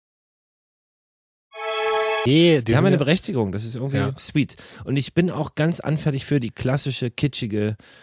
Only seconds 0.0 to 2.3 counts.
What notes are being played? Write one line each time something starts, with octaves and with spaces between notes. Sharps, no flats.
A4 E5 G#5 C#6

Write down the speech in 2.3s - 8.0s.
Nee, die, die haben eine Berechtigung. Das ist irgendwie ja. sweet. Und ich bin auch ganz anfällig für die klassische, kitschige